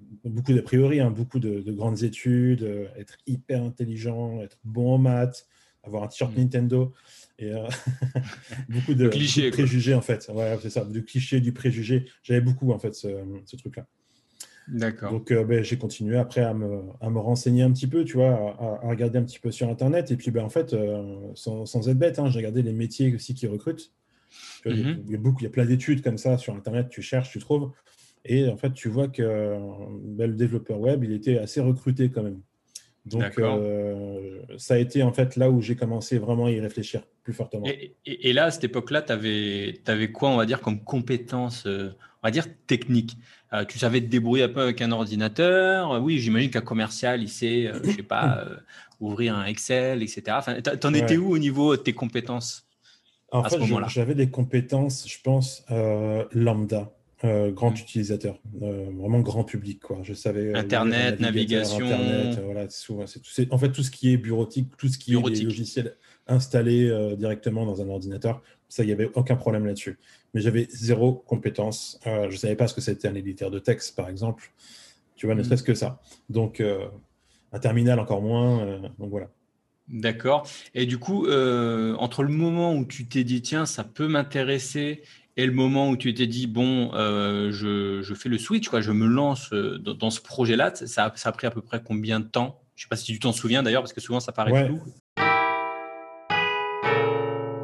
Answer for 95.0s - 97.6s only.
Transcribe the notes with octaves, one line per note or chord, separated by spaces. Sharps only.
E4 G4 A#4
G#4 B4
A#2 C#3 A4 A#4